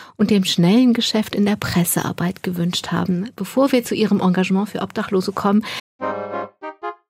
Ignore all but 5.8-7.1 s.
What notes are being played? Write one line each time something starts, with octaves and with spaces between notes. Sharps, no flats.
G#2 G3 C4 D#4
C#4 F4
D#4 G4
F4 G#4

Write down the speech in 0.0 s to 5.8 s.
und dem schnellen Geschäft in der Pressearbeit gewünscht haben. Bevor wir zu Ihrem Engagement für Obdachlose kommen,